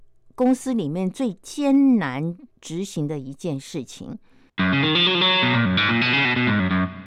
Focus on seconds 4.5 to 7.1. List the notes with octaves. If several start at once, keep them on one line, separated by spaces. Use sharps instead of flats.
F#2
C#3
D#3
F3
F#3
F3
F#3
B2
A#2
F#2
G#2
A#2
B2
C#3
B2
B2
G#2
F#2
F#2